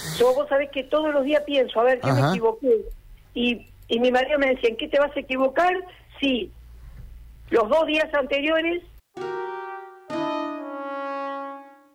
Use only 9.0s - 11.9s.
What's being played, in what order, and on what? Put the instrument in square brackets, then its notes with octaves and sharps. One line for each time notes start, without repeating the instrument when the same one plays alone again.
[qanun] F#4 A#4 [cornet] G4
[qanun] D4 E4 [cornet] D#5
[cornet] C#4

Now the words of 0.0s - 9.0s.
Yo vos sabés que todos los días pienso, a ver, ¿qué me equivoqué? Y, y mi marido me decía, ¿en qué te vas a equivocar? Sí, los dos días anteriores